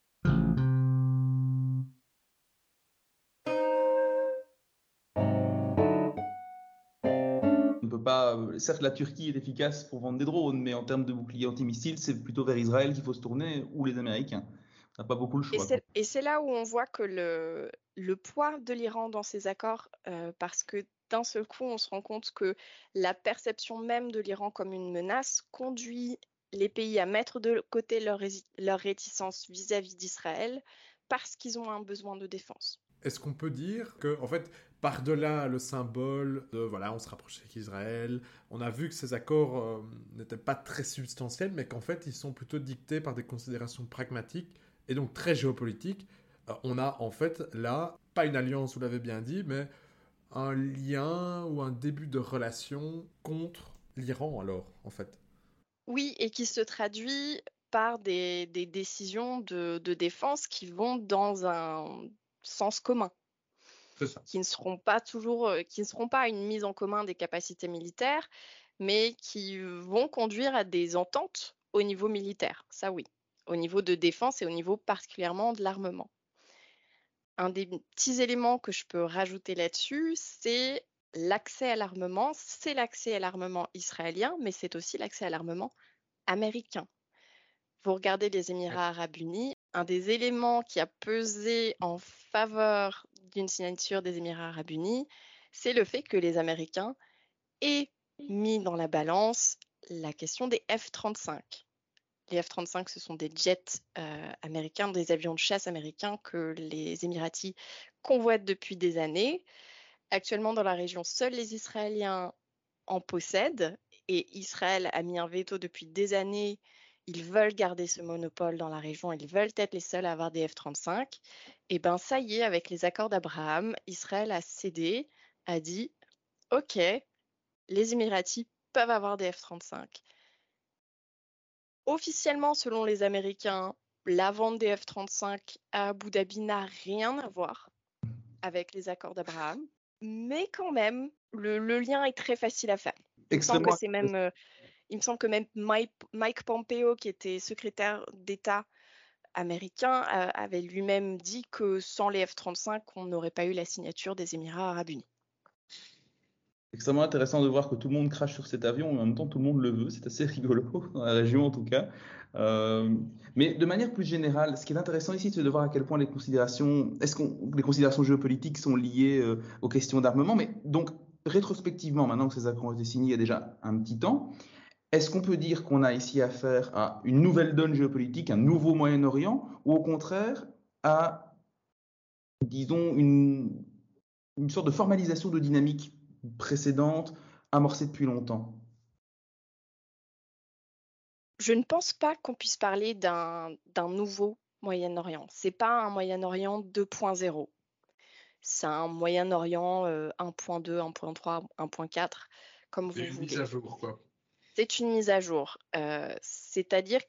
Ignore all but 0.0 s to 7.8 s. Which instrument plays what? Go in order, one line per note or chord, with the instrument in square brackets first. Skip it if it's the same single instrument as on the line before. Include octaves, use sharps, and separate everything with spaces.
[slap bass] A1 C#3 F3
C3
[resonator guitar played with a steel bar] D#4 [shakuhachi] C5
[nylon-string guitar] G#2 C3 D#3 F#3
D3 F#3 D#4 E4 F#4 A4
F#5
C3 C4 G4 D5 D#5 F5
A3 C#4 D4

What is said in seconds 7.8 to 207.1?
ne peut pas. Certes, la Turquie est efficace pour vendre des drones, mais en termes de boucliers antimissiles, c'est plutôt vers Israël qu'il faut se tourner, ou les Américains. On n'a pas beaucoup le choix. Et c'est là où on voit que le, le poids de l'Iran dans ces accords, euh, parce que d'un seul coup, on se rend compte que la perception même de l'Iran comme une menace conduit les pays à mettre de côté leur, réticence vis-à-vis d'Israël parce qu'ils ont un besoin de défense. Est-ce qu'on peut dire que, en fait, par-delà le symbole de voilà, on se rapproche avec Israël, on a vu que ces accords euh, n'étaient pas très substantiels, mais qu'en fait, ils sont plutôt dictés par des considérations pragmatiques et donc très géopolitiques. Euh, on a en fait là, pas une alliance, vous l'avez bien dit, mais un lien ou un début de relation contre l'Iran alors, en fait. Oui, et qui se traduit par des, décisions de, défense qui vont dans un sens commun. Ça. Qui ne seront pas toujours, euh, qui ne seront pas une mise en commun des capacités militaires, mais qui vont conduire à des ententes au niveau militaire. Ça oui, au niveau de défense et au niveau particulièrement de l'armement un des petits éléments que je peux rajouter là-dessus, c'est l'accès à l'armement. C'est l'accès à l'armement israélien, mais c'est aussi l'accès à l'armement américain. Vous regardez les Émirats arabes unis, un des éléments qui a pesé en faveur d'une signature des Émirats arabes unis, c'est le fait que les Américains aient mis dans la balance la question des F-35. Les F-35, ce sont des jets euh, américains, des avions de chasse américains que les Émiratis convoitent depuis des années. Actuellement, dans la région, seuls les Israéliens en possèdent et Israël a mis un veto depuis des années. Ils veulent garder ce monopole dans la région, ils veulent être les seuls à avoir des F-35. Et bien, ça y est, avec les accords d'Abraham, Israël a cédé, a dit OK, les Émiratis peuvent avoir des F-35. Officiellement, selon les Américains, la vente des F-35 à Abu Dhabi n'a rien à voir avec les accords d'Abraham. Mais quand même, le, lien est très facile à faire. Il me semble que c'est même, euh, il me semble que même Mike, Pompeo, qui était secrétaire d'État américain, euh, avait lui-même dit que sans les F-35, on n'aurait pas eu la signature des Émirats arabes unis extrêmement intéressant de voir que tout le monde crache sur cet avion, en même temps tout le monde le veut, c'est assez rigolo, dans la région en tout cas. Euh, mais de manière plus générale, ce qui est intéressant ici, c'est de voir à quel point les considérations, est-ce que les considérations géopolitiques sont liées euh, aux questions d'armement, mais donc rétrospectivement, maintenant que ces accords ont été signés il y a déjà un petit temps, est-ce qu'on peut dire qu'on a ici affaire à une nouvelle donne géopolitique, un nouveau Moyen-Orient, ou au contraire à, disons, une, une sorte de formalisation de dynamique précédente amorcée depuis longtemps Je ne pense pas qu'on puisse parler d'un nouveau Moyen-Orient. C'est pas un Moyen-Orient 2.0. C'est un Moyen-Orient 1.2, 1.3, 1.4, comme vous voulez. C'est une mise à jour, quoi. C'est une mise à jour. Euh, c'est-à-dire